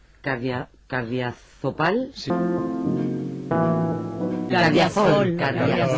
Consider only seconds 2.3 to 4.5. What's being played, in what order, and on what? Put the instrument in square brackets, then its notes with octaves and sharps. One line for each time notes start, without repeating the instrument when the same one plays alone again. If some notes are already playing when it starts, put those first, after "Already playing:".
Already playing: [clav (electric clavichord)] F3 [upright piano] A3 C4 E4
[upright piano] C#3 F#3 A#3 D#4 F#4
[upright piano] A2 F3 A#3 D4 F#4 [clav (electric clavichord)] E3
[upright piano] F#3 B3 D#4 F#4 B4